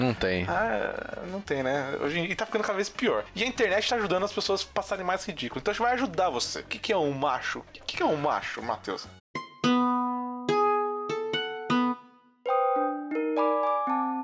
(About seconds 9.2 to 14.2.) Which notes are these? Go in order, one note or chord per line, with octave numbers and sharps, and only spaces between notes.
C6
B3
G#4
A4
F#5
B3
B4 C5 G5 D#6
D4
D#4 A#4
D5 G#5 B5 D6
G#5 D6
C4 A5